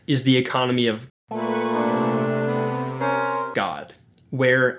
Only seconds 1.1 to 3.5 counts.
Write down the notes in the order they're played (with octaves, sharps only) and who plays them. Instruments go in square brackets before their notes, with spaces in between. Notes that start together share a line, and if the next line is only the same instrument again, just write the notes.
[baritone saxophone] A#2 [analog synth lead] A3 [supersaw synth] B4 C#6
[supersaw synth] C3 [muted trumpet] D4
[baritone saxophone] B3
[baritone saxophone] C#4 [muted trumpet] A#4 [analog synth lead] C5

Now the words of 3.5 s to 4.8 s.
God, where,